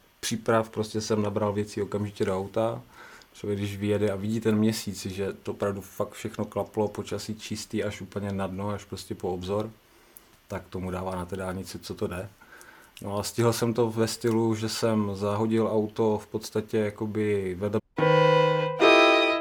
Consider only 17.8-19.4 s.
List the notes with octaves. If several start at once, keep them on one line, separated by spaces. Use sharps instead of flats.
D#3 B4 C5
E4 F4 G4 A4 D#5 G5 D#6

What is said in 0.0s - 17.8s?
příprav prostě jsem nabral věci okamžitě do auta. Člověk, když vyjede a vidí ten měsíc, že to opravdu fakt všechno klaplo, počasí čistý až úplně na dno, až prostě po obzor, tak tomu dává na té dálnici, co to jde. No a stihl jsem to ve stylu, že jsem zahodil auto v podstatě jakoby vedle